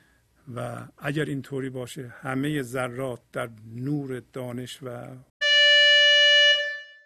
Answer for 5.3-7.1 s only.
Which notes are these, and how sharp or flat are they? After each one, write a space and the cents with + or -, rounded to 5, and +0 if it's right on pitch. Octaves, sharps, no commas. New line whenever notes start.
D5 -10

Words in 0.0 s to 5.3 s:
و اگر اینطوری باشه همه ذرات در نور دانش و